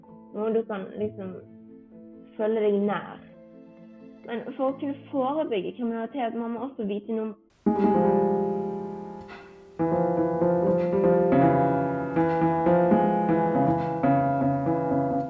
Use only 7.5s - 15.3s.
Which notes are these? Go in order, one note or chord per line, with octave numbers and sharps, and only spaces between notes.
G#3
G3
G#3
F3
G3
E3
F3
E3
F3
G3
F3
G3
F3
C#3
E3
E3
E3
F3
G#3
E3
C#3
E3
C#3
C#3
E3
C#3
C#3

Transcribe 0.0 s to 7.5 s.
Noen du kan liksom føle deg nær. Men for å kunne forebygge kriminalitet må man også vite noe om